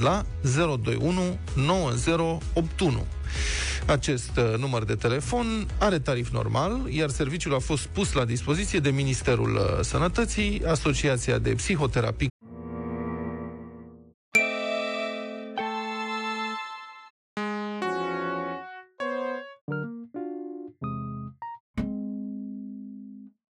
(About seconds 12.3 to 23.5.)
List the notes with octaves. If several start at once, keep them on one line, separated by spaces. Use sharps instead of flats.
E2 A#2
A3 C4 D#5 E5 D6 D7
A3 A4 G5 A5 C6 E6
G#3
E2 F3 C#4 F#4
B3 C5 C#5
D3 F#3 A#4 F6
A#3
D4 F4 F#4
E2 C3 G#3 D#6
A#5
G#3 C4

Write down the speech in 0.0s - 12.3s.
la 021 9081. Acest uh, număr de telefon are tarif normal, iar serviciul a fost pus la dispoziție de Ministerul uh, Sănătății, Asociația de Psihoterapii